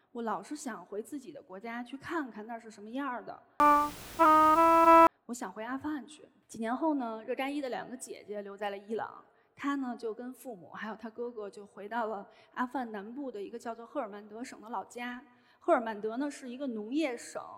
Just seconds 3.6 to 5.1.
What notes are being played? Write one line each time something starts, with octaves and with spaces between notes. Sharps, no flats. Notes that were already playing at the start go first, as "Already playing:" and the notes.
Already playing: D4
E4
D#4
E4
E4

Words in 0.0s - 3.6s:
我老是想回自己的国家去看看那是什么样的。